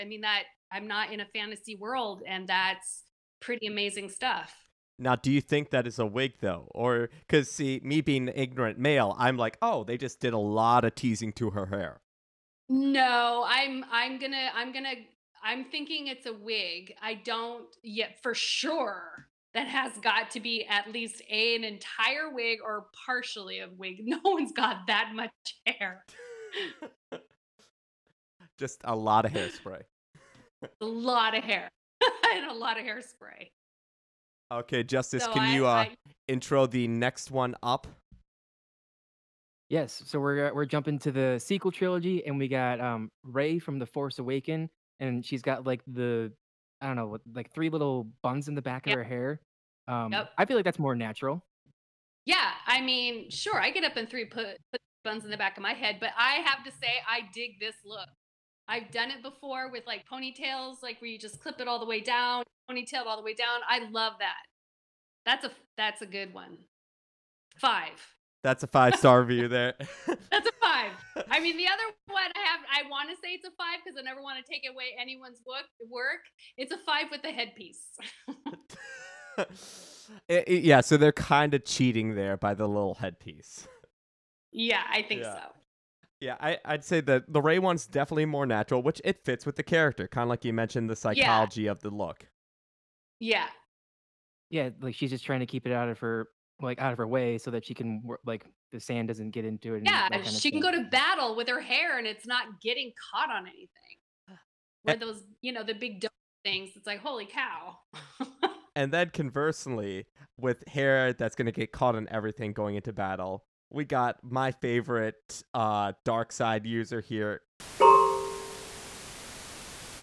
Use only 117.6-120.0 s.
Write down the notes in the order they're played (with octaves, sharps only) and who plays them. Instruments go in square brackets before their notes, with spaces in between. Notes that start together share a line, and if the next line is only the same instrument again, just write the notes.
[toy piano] G4 A4 C5 A#5 C6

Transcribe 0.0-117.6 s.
I mean, that I'm not in a fantasy world, and that's pretty amazing stuff. Now, do you think that is a wig though, or because see me being an ignorant male, I'm like, oh, they just did a lot of teasing to her hair. No, I'm I'm gonna I'm gonna I'm thinking it's a wig. I don't yet for sure. That has got to be at least a, an entire wig or partially a wig. No one's got that much hair. just a lot of hairspray. a lot of hair and a lot of hairspray. Okay, Justice, So can I- you uh, I- intro the next one up? Yes, so we're uh, we're jumping to the sequel trilogy, and we got um Rey from The Force Awaken, and she's got like the I don't know, what- like three little buns in the back of her hair. Um, Yep. I feel like that's more natural. Yeah, I mean, sure, I get up and three put, put buns in the back of my head, but I have to say, I dig this look. I've done it before with like ponytails, like where you just clip it all the way down, ponytailed all the way down. I love that. That's a that's a good one. Five. That's a five star review there. That's a five. I mean, the other one I have, I want to say it's a five because I never want to take away anyone's work. Work. It's a five with the headpiece. I- I- yeah, so they're kind of cheating there by the little headpiece. yeah, I think Yeah. so. Yeah, I, I'd say that the Rey one's definitely more natural, which it fits with the character, kind of like you mentioned the psychology of the look. Yeah, Yeah, like she's just trying to keep it out of her like out of her way so that she can wor- like the sand doesn't get into it. Yeah. that She can stuff. go to battle with her hair, and it's not getting caught on anything. Where those, you know, the big dome things. It's like, holy cow. And then conversely, with hair that's going to get caught on everything going into battle, we got my favorite uh, dark side user here,